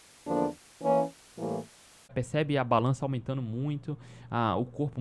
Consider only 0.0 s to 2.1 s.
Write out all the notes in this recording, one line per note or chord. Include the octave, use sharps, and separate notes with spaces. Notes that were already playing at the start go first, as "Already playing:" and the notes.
E2 D3 F3 A#3 D4
E3 A#3 C#4
A2 E3 G3 A#3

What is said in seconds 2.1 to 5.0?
percebe a balança aumentando muito, ah, o corpo